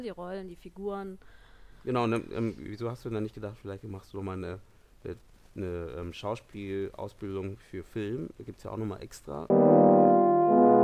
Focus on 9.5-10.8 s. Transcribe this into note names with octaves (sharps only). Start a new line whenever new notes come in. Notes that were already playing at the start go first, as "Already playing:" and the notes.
Already playing: D#2 D#3 G3 B3
F4
B2 G#3 B3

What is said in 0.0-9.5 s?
Die Rollen, die Figuren. Genau, ne, ähm, wieso hast du denn nicht gedacht, vielleicht machst du nochmal eine, eine, eine ähm, Schauspielausbildung für Film? Da gibt es ja auch nochmal extra.